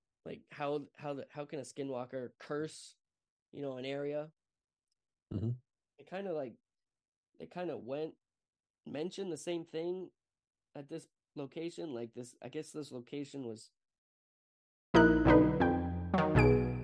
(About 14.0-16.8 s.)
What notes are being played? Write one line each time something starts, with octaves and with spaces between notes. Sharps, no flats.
A#1 D#4 E4 A#4 F#6
B1 D3 D#4 B4
F2 G5
D#3 F#3
B1 B2 G#4 D7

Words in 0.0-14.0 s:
like how how the, how can a skinwalker curse you know an area mm-hmm. it kind of like it kind of went mentioned the same thing at this location like this i guess this location was